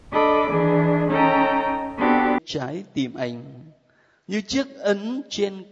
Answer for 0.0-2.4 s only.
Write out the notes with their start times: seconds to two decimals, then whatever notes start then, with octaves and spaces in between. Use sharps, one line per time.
0.11 D4 A4 D#5 B5 D6
0.50 D#3 E3 D4 G#4
1.08 C#4 D#4 A4 G5 A#5
1.97 B3 C4 D4 F#4 G4 A4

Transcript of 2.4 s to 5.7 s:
trái tim anh, như chiếc ấn trên